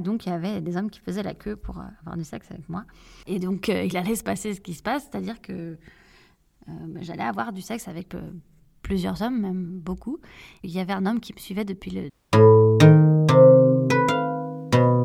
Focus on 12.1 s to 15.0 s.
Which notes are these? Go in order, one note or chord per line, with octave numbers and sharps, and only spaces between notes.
A2
D#3
C3
B4
F5
B2